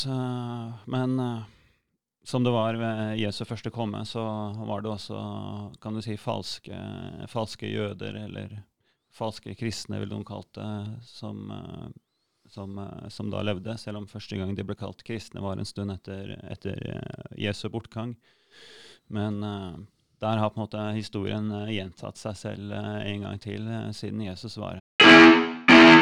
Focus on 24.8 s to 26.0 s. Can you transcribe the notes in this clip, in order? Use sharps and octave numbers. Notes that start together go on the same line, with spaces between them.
B3 E4 G#4
B3 E4 G#4